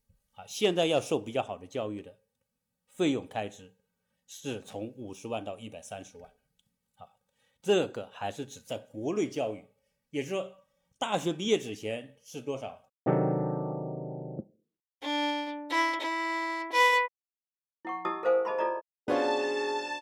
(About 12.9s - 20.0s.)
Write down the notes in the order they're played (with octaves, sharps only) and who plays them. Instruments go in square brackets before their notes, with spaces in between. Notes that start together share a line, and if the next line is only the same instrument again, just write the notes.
[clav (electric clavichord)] C3 D#3 F#3 D4 G4 A4
[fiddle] D4
E4
E4
B4
[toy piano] E4 F#5 C#6
E4 G4 D#5 A5 D#6 E6
A4 A#4 C5 F5 G#5
G#4 D#5 A5 B5 C6
F4 A4 D5 D#5 A#5
[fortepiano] B3 C#4 F4 [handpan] D4 F#4 C5 [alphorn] G#4 [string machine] A5